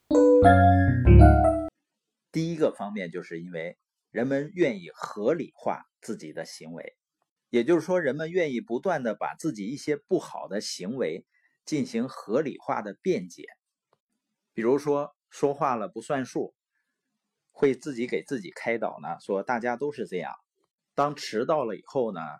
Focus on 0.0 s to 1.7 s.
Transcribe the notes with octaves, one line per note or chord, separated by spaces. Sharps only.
D4 B4
F#2 C#4 F5 G#6 A6
B2
C#2 G#2 F3 G3
D#4 F5 F#5
E5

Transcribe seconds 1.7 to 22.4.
第一个方面就是因为人们愿意合理化自己的行为。也就是说，人们愿意不断的把自己一些不好的行为进行合理化的辩解，比如说说话了不算数，会自己给自己开导呢，说大家都是这样。当迟到了以后呢，